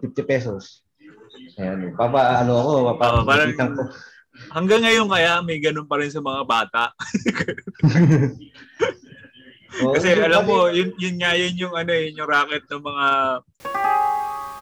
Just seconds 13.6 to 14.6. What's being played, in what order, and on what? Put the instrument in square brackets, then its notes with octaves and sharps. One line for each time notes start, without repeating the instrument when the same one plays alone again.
[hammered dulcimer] C#5
G4
G#4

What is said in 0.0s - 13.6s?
50 pesos. Ayan. Papa, ano ako, papa, oh, parang, ko. Hanggang ngayon kaya may ganun pa rin sa mga bata. oh, Kasi alam mo, yun, yun nga yun yung ano yun yung racket ng mga